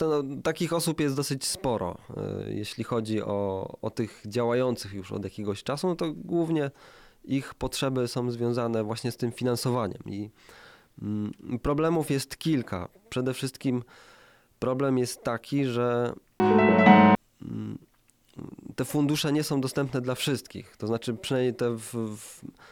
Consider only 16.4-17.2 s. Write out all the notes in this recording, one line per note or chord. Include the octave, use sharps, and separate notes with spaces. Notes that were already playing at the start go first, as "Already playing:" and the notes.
Already playing: G#2 F#4
A3
E5
F#3
E5
G#2 F#5